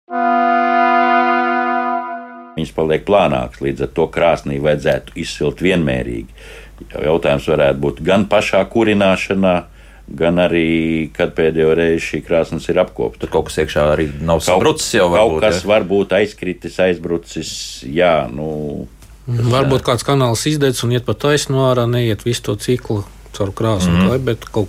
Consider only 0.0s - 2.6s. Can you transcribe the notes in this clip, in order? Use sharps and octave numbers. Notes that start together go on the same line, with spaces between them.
B3 F4